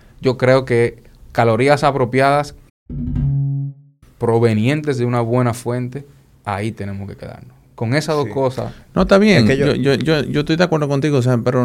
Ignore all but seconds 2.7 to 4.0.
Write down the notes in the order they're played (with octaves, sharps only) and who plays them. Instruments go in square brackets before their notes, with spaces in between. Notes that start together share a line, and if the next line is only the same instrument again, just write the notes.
[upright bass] D3
B2
C3
C#3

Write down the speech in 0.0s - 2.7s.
Yo creo que calorías apropiadas